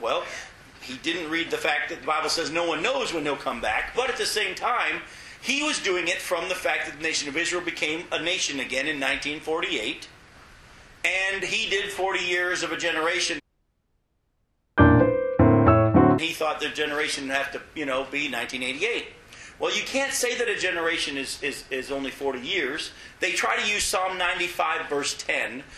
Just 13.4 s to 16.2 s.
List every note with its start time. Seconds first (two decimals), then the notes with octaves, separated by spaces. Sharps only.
14.78 E1 A1 A#2 D4 D6 G6
15.00 B4 C5
15.39 A2 D3 A#3 C4
15.66 A2 C#5 E5 E6
15.94 A2 D3 F#3 C4 F#4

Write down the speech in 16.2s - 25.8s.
He thought the generation would have to, you know, be 1988. Well, you can't say that a generation is, is, is only 40 years. They try to use Psalm 95, verse 10.